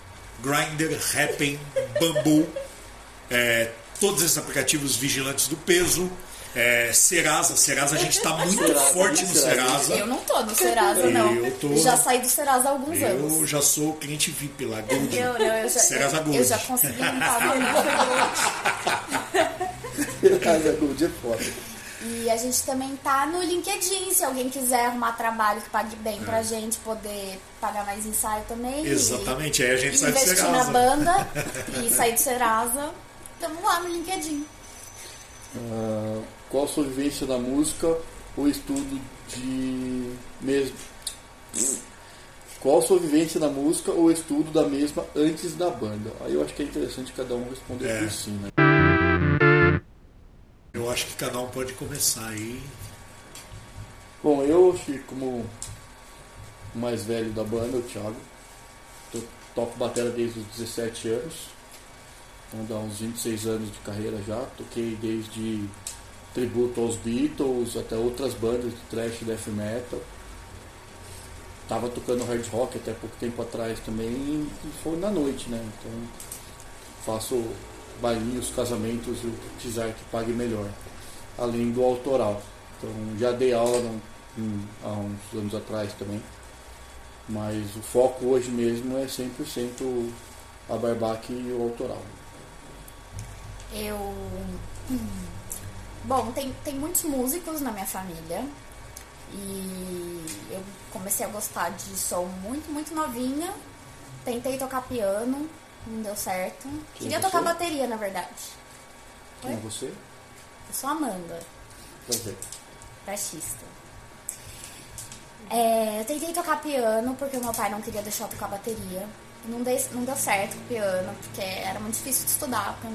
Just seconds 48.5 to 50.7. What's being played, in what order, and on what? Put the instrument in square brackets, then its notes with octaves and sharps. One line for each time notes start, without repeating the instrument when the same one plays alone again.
[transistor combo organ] D3 E4 G4
F2
F2
D3
D3 F4 A4
F2